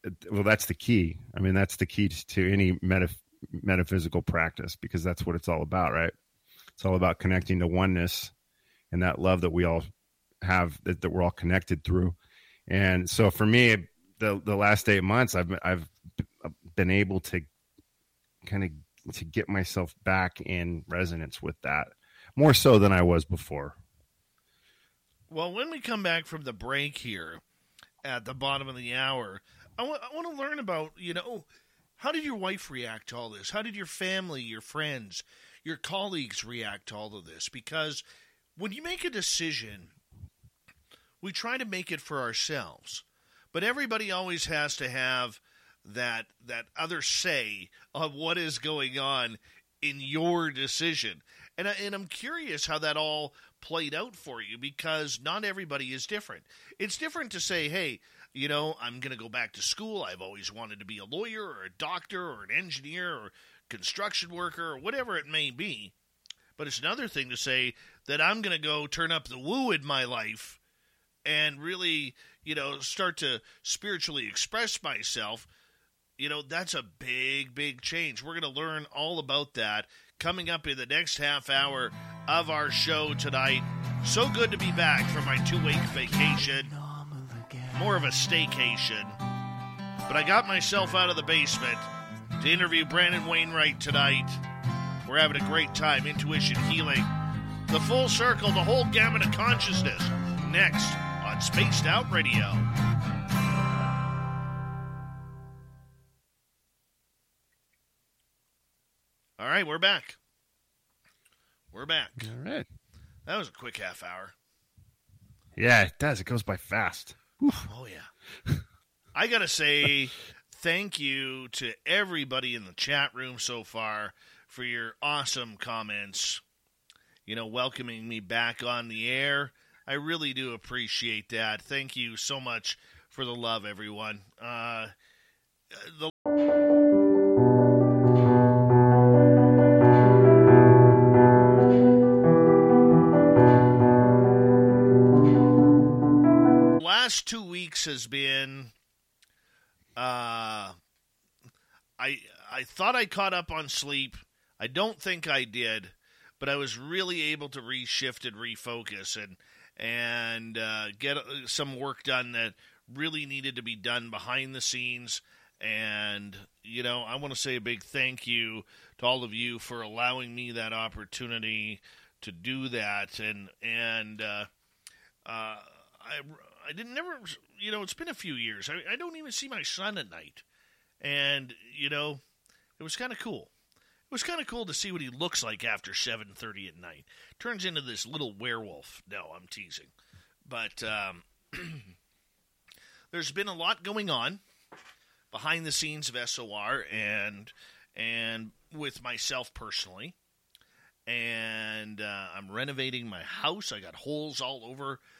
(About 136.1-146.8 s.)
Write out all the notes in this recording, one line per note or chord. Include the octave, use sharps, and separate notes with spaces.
D4
D4
D4
G3
D4
B2
D4
G4
B2
B2
B2
B2
B3
D4
B3
D4
B2
G3
E4
B2
B2
B2
B2
G3
B3
B3
G4
E3
G4
B3
E3
D4
B2
B2
B2
G3
B3
B3
G3
B2
D3
B3
D3
D3
D3
E4
B3